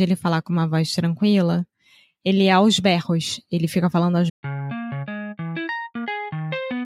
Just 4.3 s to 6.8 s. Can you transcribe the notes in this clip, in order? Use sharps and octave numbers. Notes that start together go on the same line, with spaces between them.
C#3
A#3
C#3
G#3
E3
E4
A#5
A#3
G#4
D#3
C5
B3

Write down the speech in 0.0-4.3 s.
ele falar com uma voz tranquila, ele é aos berros. Ele fica falando aos